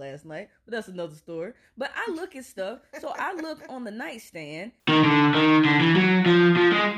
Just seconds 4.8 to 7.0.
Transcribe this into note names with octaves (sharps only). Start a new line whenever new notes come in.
D#3
D3
D#3
D3
E3
F#3
F3
F3
G#3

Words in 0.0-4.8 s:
last night, but that's another story. But I look at stuff. So I look on the nightstand.